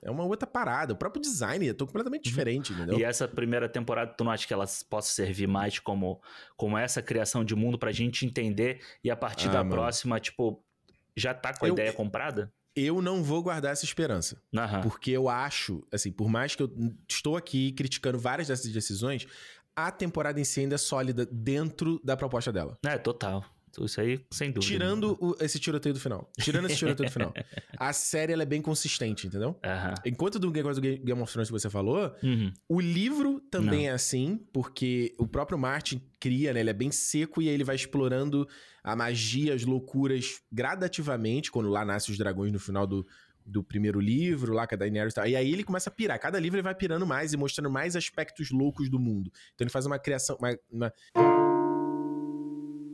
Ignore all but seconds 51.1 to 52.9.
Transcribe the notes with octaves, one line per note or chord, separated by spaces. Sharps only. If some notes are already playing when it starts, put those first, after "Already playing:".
D3 D#4 F4